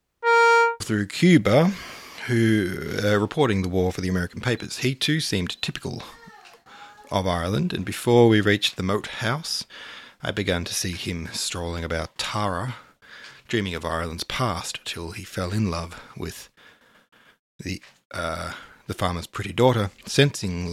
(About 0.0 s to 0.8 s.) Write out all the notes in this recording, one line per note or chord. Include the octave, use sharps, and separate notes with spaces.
A#4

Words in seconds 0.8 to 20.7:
through Cuba, who uh, reporting the war for the American papers. He too seemed typical of Ireland, and before we reached the Moat House, I began to see him strolling about Tara, dreaming of Ireland's past, till he fell in love with the uh, the farmer's pretty daughter, sensing